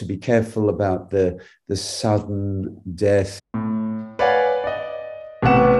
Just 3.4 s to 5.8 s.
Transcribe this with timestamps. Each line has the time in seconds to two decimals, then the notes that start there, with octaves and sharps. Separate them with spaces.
3.54 A2
4.19 B4 C#5 D5 F5 F#5 G#5
4.64 D5 D#5
5.42 A1 C3 B3 B4 F#5 E7